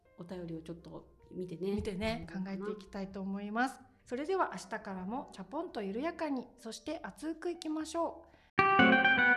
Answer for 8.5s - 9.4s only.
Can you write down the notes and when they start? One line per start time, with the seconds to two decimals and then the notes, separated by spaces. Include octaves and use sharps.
8.59 G4
8.79 F#3 A3 C4 F#5
8.92 G5
9.05 G5
9.18 B3 F#5